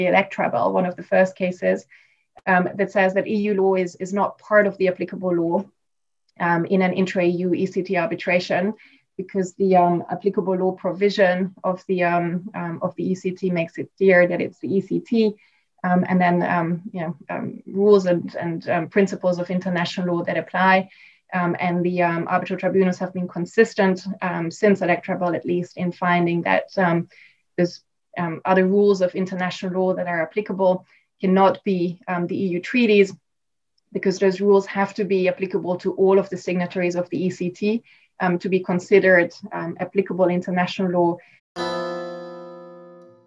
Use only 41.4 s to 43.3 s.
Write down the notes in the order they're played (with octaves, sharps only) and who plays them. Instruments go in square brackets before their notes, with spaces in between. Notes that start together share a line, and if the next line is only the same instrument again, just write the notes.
[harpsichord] F3 B3 E4